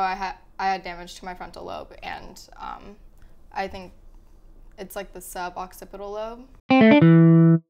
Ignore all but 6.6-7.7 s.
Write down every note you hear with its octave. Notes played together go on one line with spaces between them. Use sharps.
C4
A3
D4
E3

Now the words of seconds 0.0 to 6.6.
I had I had damage to my frontal lobe, and um, I think it's like the suboccipital lobe